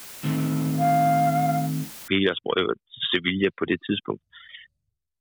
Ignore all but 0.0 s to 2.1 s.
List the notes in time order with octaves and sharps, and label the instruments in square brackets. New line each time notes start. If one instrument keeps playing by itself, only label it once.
[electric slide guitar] D#3 A3 C4
[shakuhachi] F5